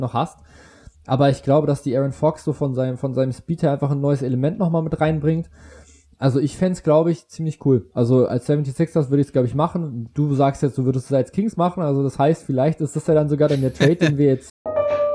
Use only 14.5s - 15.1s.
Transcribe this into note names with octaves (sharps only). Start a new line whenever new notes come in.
D#5
D5
D5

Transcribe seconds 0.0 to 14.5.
noch hast. Aber ich glaube, dass die Aaron Fox so von seinem, von seinem Speed her einfach ein neues Element nochmal mit reinbringt. Also ich fände glaube ich, ziemlich cool. Also als 76ers würde ich es, glaube ich, machen. Du sagst jetzt, du würdest es als Kings machen. Also das heißt, vielleicht ist das ja dann sogar dann der Trade, den wir jetzt